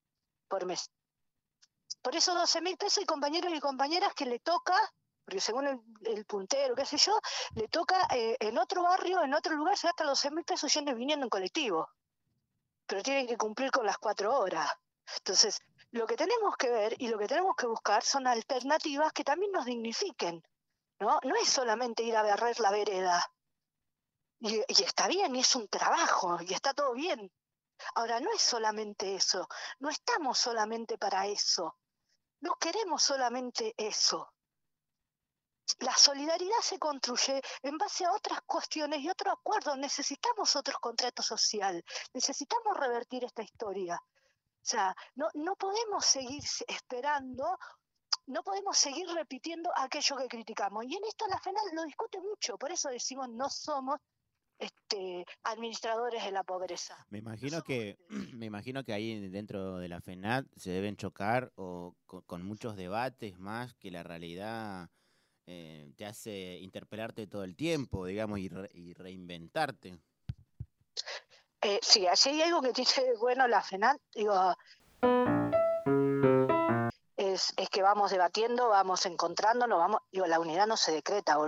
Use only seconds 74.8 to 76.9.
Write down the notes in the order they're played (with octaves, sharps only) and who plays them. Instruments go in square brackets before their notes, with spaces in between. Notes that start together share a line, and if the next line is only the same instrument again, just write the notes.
[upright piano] B3
A#1
E5
C#3
C3
E4
A#2